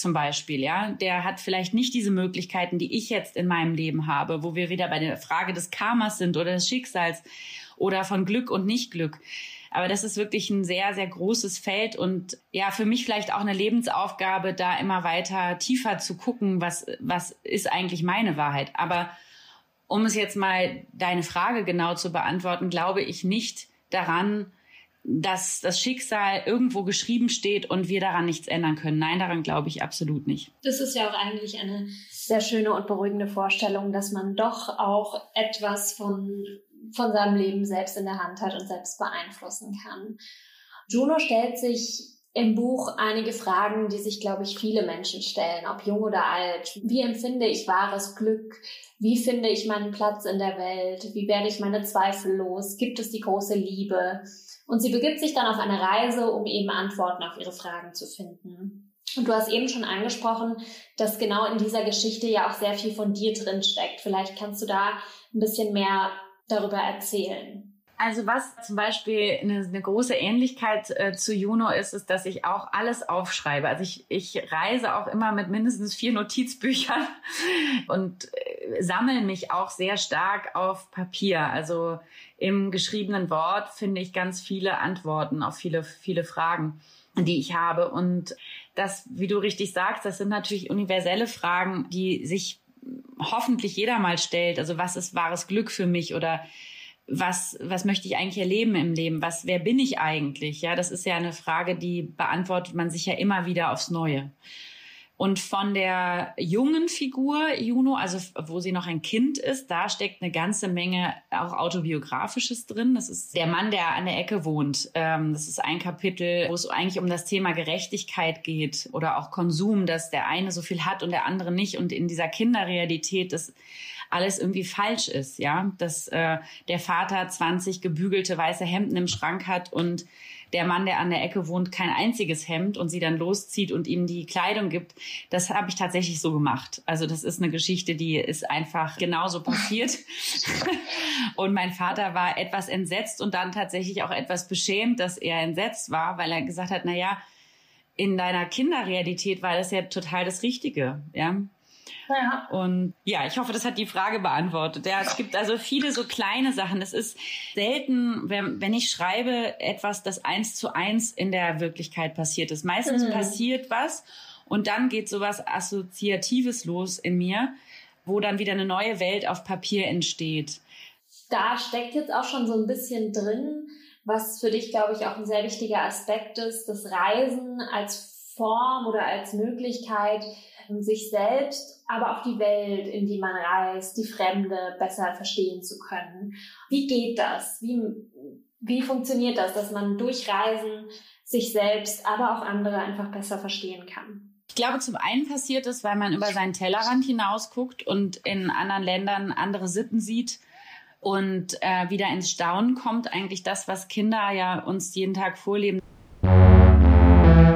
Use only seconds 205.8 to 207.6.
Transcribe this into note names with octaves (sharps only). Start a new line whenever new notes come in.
F#2 F#3
D2
F2
E3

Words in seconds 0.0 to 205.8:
zum Beispiel, ja, der hat vielleicht nicht diese Möglichkeiten, die ich jetzt in meinem Leben habe, wo wir wieder bei der Frage des Karmas sind oder des Schicksals oder von Glück und Nicht-Glück. Aber das ist wirklich ein sehr, sehr großes Feld und ja, für mich vielleicht auch eine Lebensaufgabe, da immer weiter tiefer zu gucken, was, was ist eigentlich meine Wahrheit. Aber um es jetzt mal deine Frage genau zu beantworten, glaube ich nicht daran, dass das Schicksal irgendwo geschrieben steht und wir daran nichts ändern können. Nein, daran glaube ich absolut nicht. Das ist ja auch eigentlich eine sehr schöne und beruhigende Vorstellung, dass man doch auch etwas von, von seinem Leben selbst in der Hand hat und selbst beeinflussen kann. Juno stellt sich im Buch einige Fragen, die sich, glaube ich, viele Menschen stellen, ob jung oder alt. Wie empfinde ich wahres Glück? Wie finde ich meinen Platz in der Welt? Wie werde ich meine Zweifel los? Gibt es die große Liebe? Und sie begibt sich dann auf eine Reise, um eben Antworten auf ihre Fragen zu finden. Und du hast eben schon angesprochen, dass genau in dieser Geschichte ja auch sehr viel von dir drin steckt. Vielleicht kannst du da ein bisschen mehr darüber erzählen. Also was zum Beispiel eine, eine große Ähnlichkeit äh, zu Juno ist, ist, dass ich auch alles aufschreibe. Also ich, ich reise auch immer mit mindestens vier Notizbüchern und äh, sammle mich auch sehr stark auf Papier. Also im geschriebenen Wort finde ich ganz viele Antworten auf viele, viele Fragen die ich habe. Und das, wie du richtig sagst, das sind natürlich universelle Fragen, die sich hoffentlich jeder mal stellt. Also was ist wahres Glück für mich oder was, was möchte ich eigentlich erleben im Leben? Was, wer bin ich eigentlich? Ja, das ist ja eine Frage, die beantwortet man sich ja immer wieder aufs Neue. Und von der jungen Figur Juno, also wo sie noch ein Kind ist, da steckt eine ganze Menge auch autobiografisches drin. Das ist der Mann, der an der Ecke wohnt. Ähm, das ist ein Kapitel, wo es eigentlich um das Thema Gerechtigkeit geht oder auch Konsum, dass der eine so viel hat und der andere nicht. Und in dieser Kinderrealität, dass alles irgendwie falsch ist, ja, dass äh, der Vater 20 gebügelte weiße Hemden im Schrank hat und der Mann, der an der Ecke wohnt, kein einziges Hemd und sie dann loszieht und ihm die Kleidung gibt. Das habe ich tatsächlich so gemacht. Also das ist eine Geschichte, die ist einfach genauso passiert. und mein Vater war etwas entsetzt und dann tatsächlich auch etwas beschämt, dass er entsetzt war, weil er gesagt hat, na ja, in deiner Kinderrealität war das ja total das Richtige, ja. Ja. Und ja, ich hoffe, das hat die Frage beantwortet. Ja, es gibt also viele so kleine Sachen. Es ist selten, wenn, wenn ich schreibe, etwas, das eins zu eins in der Wirklichkeit passiert ist. Meistens mhm. passiert was und dann geht sowas Assoziatives los in mir, wo dann wieder eine neue Welt auf Papier entsteht. Da steckt jetzt auch schon so ein bisschen drin, was für dich, glaube ich, auch ein sehr wichtiger Aspekt ist, das Reisen als Form oder als Möglichkeit, sich selbst, aber auch die Welt, in die man reist, die Fremde besser verstehen zu können. Wie geht das? Wie, wie funktioniert das, dass man durch Reisen sich selbst, aber auch andere einfach besser verstehen kann? Ich glaube, zum einen passiert es, weil man über seinen Tellerrand hinausguckt und in anderen Ländern andere Sitten sieht und äh, wieder ins Staunen kommt. Eigentlich das, was Kinder ja uns jeden Tag vorleben,